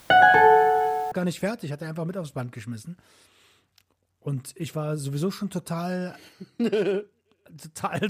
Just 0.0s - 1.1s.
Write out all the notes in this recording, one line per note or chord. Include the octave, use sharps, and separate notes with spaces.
F#5
G#5
A4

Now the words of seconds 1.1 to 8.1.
gar nicht fertig, hat er einfach mit aufs Band geschmissen. Und ich war sowieso schon total, total